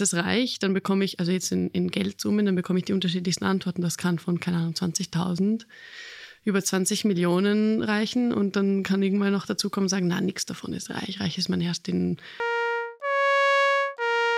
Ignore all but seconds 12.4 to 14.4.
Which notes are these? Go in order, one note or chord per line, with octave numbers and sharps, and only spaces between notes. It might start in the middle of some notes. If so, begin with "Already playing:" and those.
Already playing: A#4
C#5
A#4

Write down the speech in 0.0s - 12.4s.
ist reich, dann bekomme ich, also jetzt in, in Geldsummen, dann bekomme ich die unterschiedlichsten Antworten. Das kann von, keine Ahnung, 20.000 über 20 Millionen reichen und dann kann irgendwann noch dazu kommen sagen, na, nichts davon ist reich. Reich ist man erst in